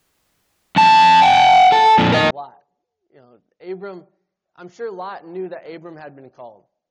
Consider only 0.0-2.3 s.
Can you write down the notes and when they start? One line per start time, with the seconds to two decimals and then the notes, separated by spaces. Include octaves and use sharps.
0.76 F2 A5
1.22 F#5 G5
1.72 A4
1.98 F2 A#2
2.12 A#4 D#5